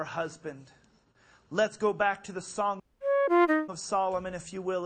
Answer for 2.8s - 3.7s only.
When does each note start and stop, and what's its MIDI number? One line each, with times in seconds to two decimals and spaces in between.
3.02 3.27 73
3.29 3.44 65
3.48 3.59 63